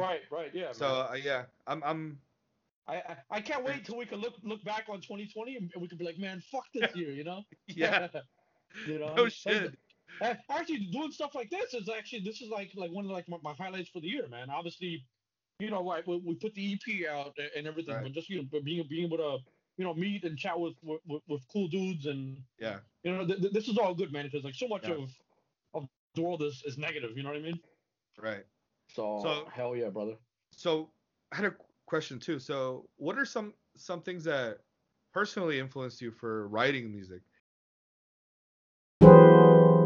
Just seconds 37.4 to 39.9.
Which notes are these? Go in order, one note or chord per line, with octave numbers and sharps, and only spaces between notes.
E3 F#3 G4 G#4 B4 C5